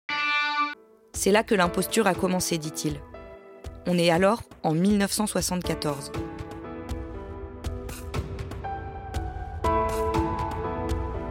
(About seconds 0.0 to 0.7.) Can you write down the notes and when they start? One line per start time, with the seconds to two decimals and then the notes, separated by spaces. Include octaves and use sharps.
0.10 D4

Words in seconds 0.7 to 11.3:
C'est là que l'imposture a commencé, dit-il. On est alors en 1974.